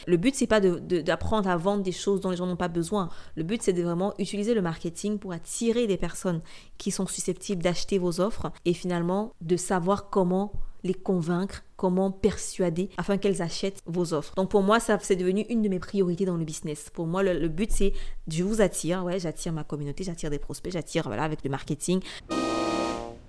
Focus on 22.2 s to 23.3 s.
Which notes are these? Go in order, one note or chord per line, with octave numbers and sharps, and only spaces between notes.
A#2 G3 C4 D#4 E4 D#5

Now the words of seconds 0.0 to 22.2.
Le but, c'est pas d'apprendre à vendre des choses dont les gens n'ont pas besoin. Le but, c'est de vraiment utiliser le marketing pour attirer des personnes qui sont susceptibles d'acheter vos offres et finalement de savoir comment les convaincre, comment persuader afin qu'elles achètent vos offres. Donc pour moi, ça c'est devenu une de mes priorités dans le business. Pour moi, le, but c'est je vous attire, ouais, j'attire ma communauté, j'attire des prospects, j'attire voilà avec le marketing,